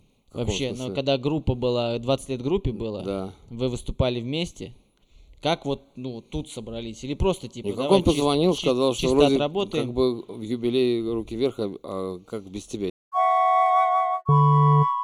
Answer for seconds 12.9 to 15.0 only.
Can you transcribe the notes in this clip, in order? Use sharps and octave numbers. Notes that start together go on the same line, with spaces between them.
E5 F#5 C#6
D3 B5 C#6